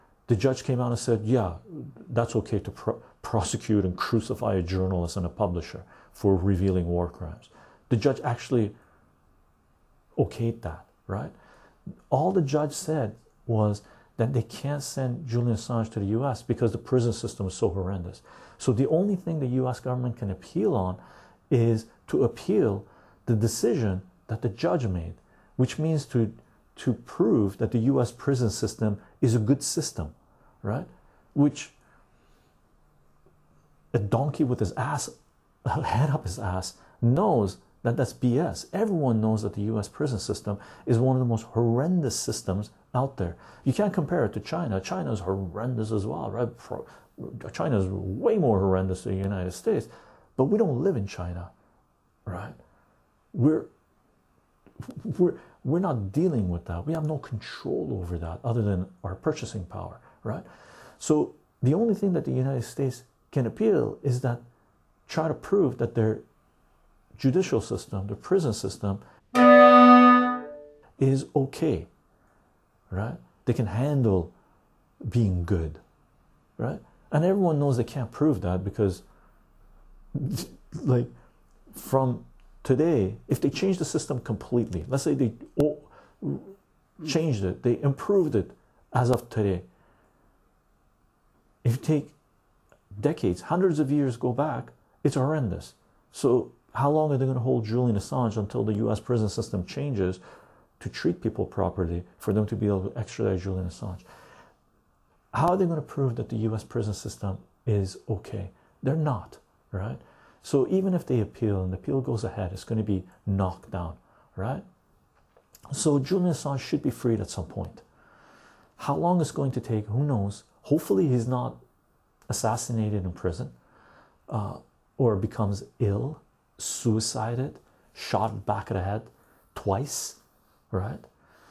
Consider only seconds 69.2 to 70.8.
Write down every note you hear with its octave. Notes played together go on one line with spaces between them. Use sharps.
D3 B3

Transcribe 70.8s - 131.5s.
is okay, right? They can handle being good, right? And everyone knows they can't prove that because, like, from today, if they change the system completely, let's say they changed it, they improved it as of today. If you take decades, hundreds of years go back, it's horrendous. So, how long are they going to hold Julian Assange until the US prison system changes to treat people properly for them to be able to extradite Julian Assange? How are they going to prove that the US prison system is okay? They're not, right? So, even if they appeal and the appeal goes ahead, it's going to be knocked down, right? So, Julian Assange should be freed at some point. How long it's going to take, who knows? Hopefully, he's not assassinated in prison uh, or becomes ill, suicided, shot back of the head twice, right?